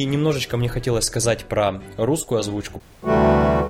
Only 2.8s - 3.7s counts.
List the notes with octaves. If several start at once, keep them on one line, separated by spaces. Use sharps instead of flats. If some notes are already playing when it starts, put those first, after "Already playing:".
D2 C3 E3 G3 A3 F#4